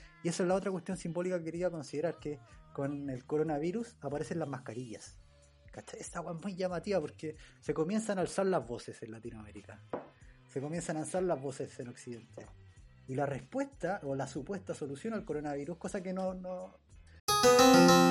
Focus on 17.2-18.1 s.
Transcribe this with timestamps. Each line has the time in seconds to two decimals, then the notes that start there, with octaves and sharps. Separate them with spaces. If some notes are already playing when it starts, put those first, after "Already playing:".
17.29 G#4
17.43 B3
17.59 C4
17.74 F3
17.89 C4